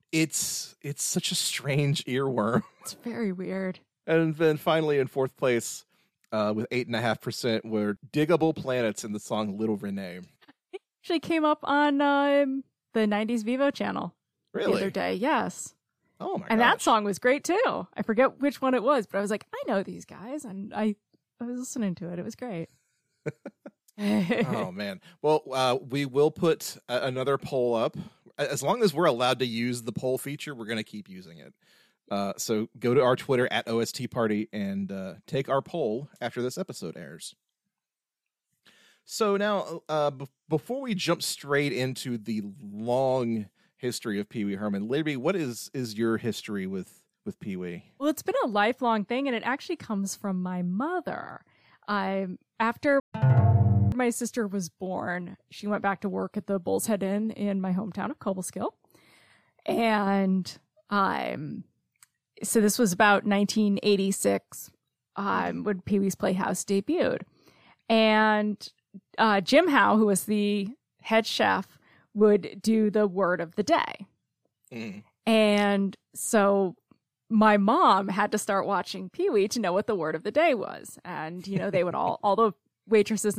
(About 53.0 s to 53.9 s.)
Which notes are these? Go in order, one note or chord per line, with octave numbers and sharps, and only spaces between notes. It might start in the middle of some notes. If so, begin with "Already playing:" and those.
A3
C3
A#2
G2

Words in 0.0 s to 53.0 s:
It's it's such a strange earworm. It's very weird. And then finally in fourth place, uh, with eight and a half percent were Digable Planets in the song Little Renee. It actually came up on um, the '90s Vevo channel really? the other day. Yes. Oh my! And gosh. that song was great too. I forget which one it was, but I was like, I know these guys, and I I was listening to it. It was great. oh man! Well, uh, we will put a- another poll up as long as we're allowed to use the poll feature. We're going to keep using it. Uh, so go to our Twitter at OST Party and uh, take our poll after this episode airs. So now, uh, b- before we jump straight into the long history of Pee Wee Herman. Libby, what is is your history with with Pee Wee? Well, it's been a lifelong thing, and it actually comes from my mother. I after